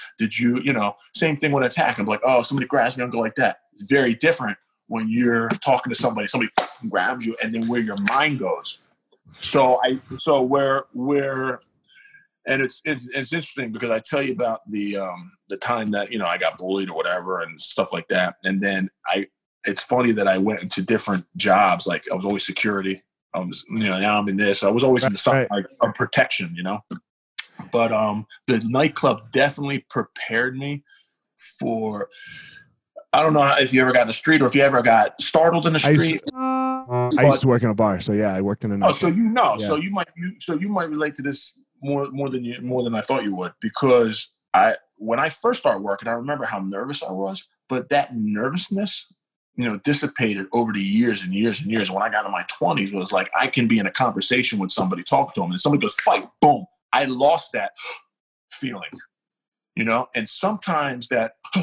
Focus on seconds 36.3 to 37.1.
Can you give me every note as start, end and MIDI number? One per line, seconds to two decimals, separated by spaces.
36.34 36.77 60
36.88 37.06 47